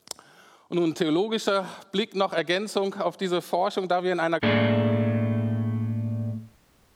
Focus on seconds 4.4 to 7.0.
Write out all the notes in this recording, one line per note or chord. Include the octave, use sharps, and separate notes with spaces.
A2 A3 A#3 D4 G#4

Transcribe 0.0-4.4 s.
Und nun theologischer Blick noch Ergänzung auf diese Forschung, da wir in einer